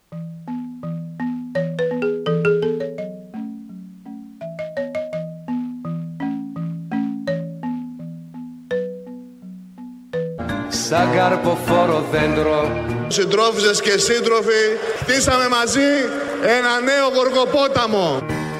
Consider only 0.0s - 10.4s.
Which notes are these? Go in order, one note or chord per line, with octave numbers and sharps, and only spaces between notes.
E3
B3
E3
B3
E3 C#5
B4
B3
G#4
E3 A4
G#4
B3 A4
C#5
F#3 D#5
A3 C#4
F#3
A3 C#4
E3 E5
D#5
B3 C#5
D#5
E3 D#5
B3
E3
A3 C#4
E3
A3 C#4
E3 C#5
B3
E3
B3
F#3 B4
B3
F#3
B3
E3 B4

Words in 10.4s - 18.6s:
Σαν καρποφόρο δέντρο Συντρόφισσες και σύντροφοι, χτίσαμε μαζί ένα νέο γοργοπόταμο.